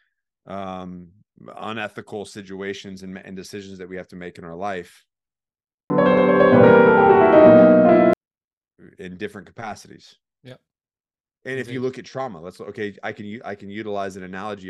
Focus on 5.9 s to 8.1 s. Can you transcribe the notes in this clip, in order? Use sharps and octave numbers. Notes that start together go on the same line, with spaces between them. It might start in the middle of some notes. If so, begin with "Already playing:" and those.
Already playing: D3 F#3 B3
C#5
C5
C5
C#5
C#5
C3 E3 G3 A#3 B4
A#4
A4
G4
F#4
E4
D#4
B2 F#3 A#3
F4
E4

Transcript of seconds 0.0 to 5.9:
um, unethical situations and, and decisions that we have to make in our life